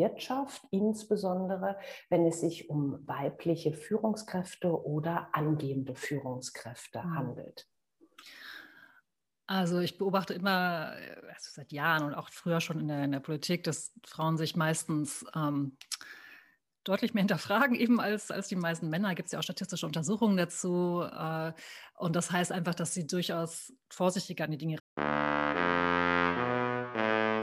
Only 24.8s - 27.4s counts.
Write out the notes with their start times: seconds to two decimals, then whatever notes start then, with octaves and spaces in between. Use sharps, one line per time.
24.98 D2
25.55 F2
26.37 B2
26.95 A2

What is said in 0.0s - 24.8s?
Wirtschaft, insbesondere wenn es sich um weibliche Führungskräfte oder angehende Führungskräfte mhm. handelt? Also ich beobachte immer also seit Jahren und auch früher schon in der, in der Politik, dass Frauen sich meistens ähm, deutlich mehr hinterfragen, eben als, als die meisten Männer. Gibt es ja auch statistische Untersuchungen dazu. Äh, und das heißt einfach, dass sie durchaus vorsichtiger an die Dinge